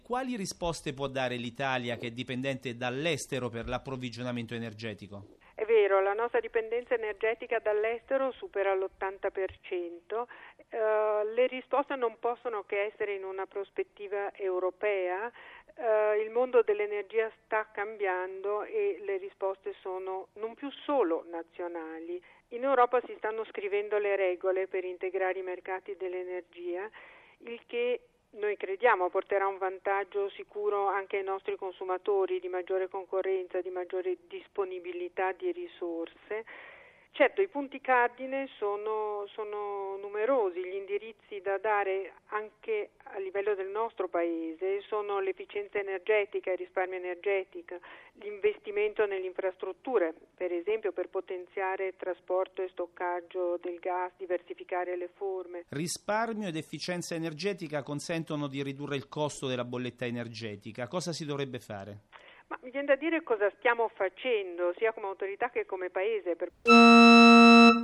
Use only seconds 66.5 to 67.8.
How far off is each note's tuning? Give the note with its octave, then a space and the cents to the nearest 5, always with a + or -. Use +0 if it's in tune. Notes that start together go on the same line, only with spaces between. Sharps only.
A#3 +0 E6 +0